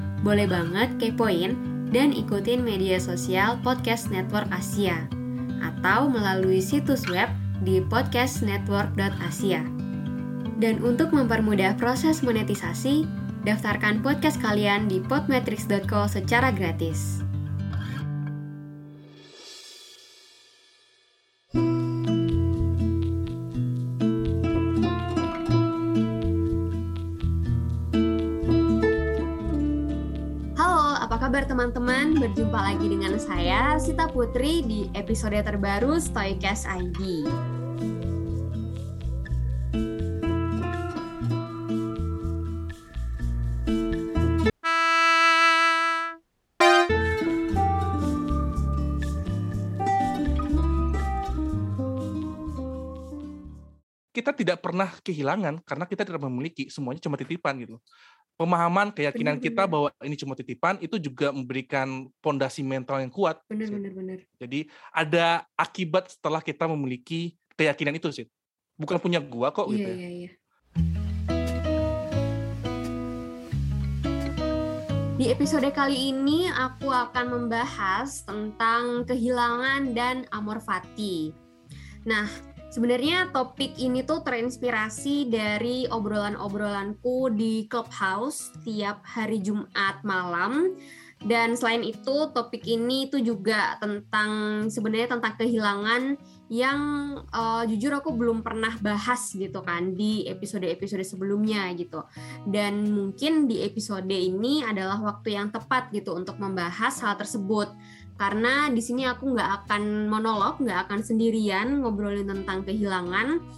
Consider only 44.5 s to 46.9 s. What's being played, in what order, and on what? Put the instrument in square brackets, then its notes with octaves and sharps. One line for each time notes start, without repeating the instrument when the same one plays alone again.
[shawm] E4
[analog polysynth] F4 D#5 G5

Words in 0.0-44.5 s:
boleh banget kepoin dan ikutin media sosial Podcast Network Asia atau melalui situs web di podcastnetwork.asia. Dan untuk mempermudah proses monetisasi, daftarkan podcast kalian di podmetrics.co secara gratis. Berjumpa lagi dengan saya, Sita Putri, di episode terbaru Stoicast ID.